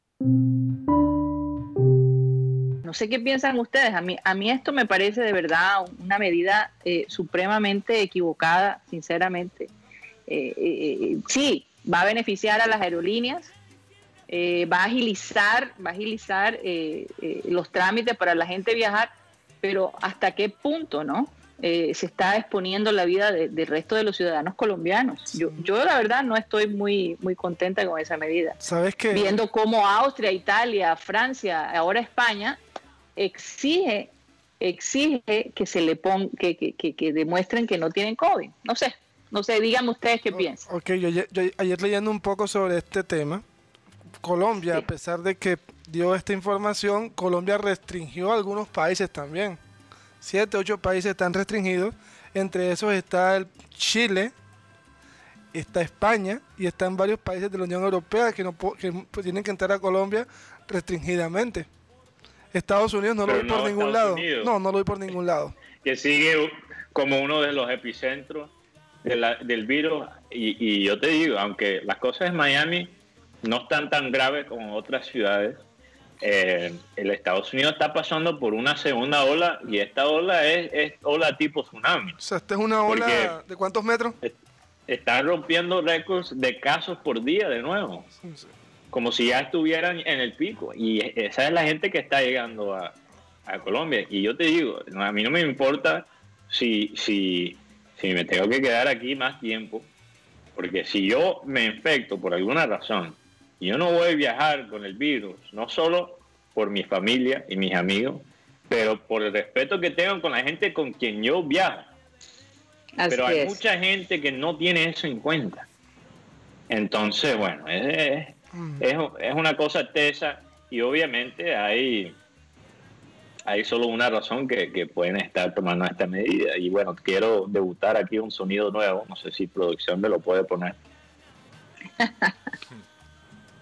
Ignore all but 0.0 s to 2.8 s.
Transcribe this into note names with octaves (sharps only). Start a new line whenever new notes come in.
B2 C4
D2 D4 B5
C3 G4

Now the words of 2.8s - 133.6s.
No sé qué piensan ustedes. A mí, a mí esto me parece de verdad una medida eh, supremamente equivocada, sinceramente. Eh, eh, eh, sí, va a beneficiar a las aerolíneas, va a agilizar, va a agilizar los trámites para la gente viajar, pero hasta qué punto, ¿no? Se está exponiendo la vida del resto de los ciudadanos colombianos. Yo, yo la verdad no estoy muy, muy contenta con esa medida. ¿Sabes qué? Viendo cómo Austria, Italia, Francia, ahora España exige exige que se le ponga, que, que, que, demuestren que no tienen COVID. No sé, no sé, díganme ustedes qué piensan. Ok, yo, ayer leyendo un poco sobre este tema, Colombia, a pesar de que dio esta información, Colombia restringió a algunos países también. Siete, ocho países están restringidos. Entre esos está el Chile, está España y están varios países de la Unión Europea que, no que tienen que entrar a Colombia restringidamente. Estados Unidos no lo vi por ningún lado. No, no lo vi por ningún lado. Que sigue como uno de los epicentros del virus. Y, yo te digo, aunque las cosas en Miami no están tan graves como otras ciudades, eh, el Estados Unidos está pasando por una segunda ola y esta ola es, ola tipo tsunami. O sea, esta es una ola de cuántos metros? Están rompiendo récords de casos por día de nuevo como si ya estuvieran en el pico. Y esa es la gente que está llegando a, Colombia. Y yo te digo, a mí no me importa si, si, si me tengo que quedar aquí más tiempo, porque si yo me infecto por alguna razón y yo no voy a viajar con el virus, no solo por mi familia y mis amigos, pero por el respeto que tengo con la gente con quien yo viajo. pero hay mucha gente que no tiene eso en cuenta. Entonces, bueno, es, Mm. Es, una cosa tesa y obviamente hay, hay solo una razón que, pueden estar tomando esta medida. Y bueno, quiero debutar aquí un sonido nuevo, no sé si producción me lo puede poner.